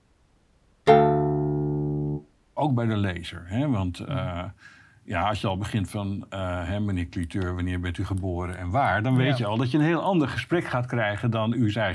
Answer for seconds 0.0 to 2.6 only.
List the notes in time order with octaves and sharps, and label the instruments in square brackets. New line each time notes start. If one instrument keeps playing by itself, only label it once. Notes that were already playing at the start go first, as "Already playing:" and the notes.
[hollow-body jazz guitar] D2 [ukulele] A4 F5 G5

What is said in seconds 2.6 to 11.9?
Ook bij de lezer. Hè? Want uh, ja, als je al begint van uh, hè, meneer Cliteur, wanneer bent u geboren en waar? Dan weet je al dat je een heel ander gesprek gaat krijgen dan u zei